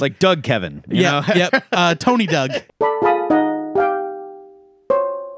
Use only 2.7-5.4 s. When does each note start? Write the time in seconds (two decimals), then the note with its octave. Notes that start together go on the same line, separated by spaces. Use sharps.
2.81 A4 D5 B5
3.02 F4 G#4 F5 A5 B5 D#6
3.30 D#4 D#5 F#5
3.75 G4 F5 G5
4.90 C5 C#5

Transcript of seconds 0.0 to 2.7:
Like Doug Kevin. You yeah, know? yep. Uh, Tony Doug.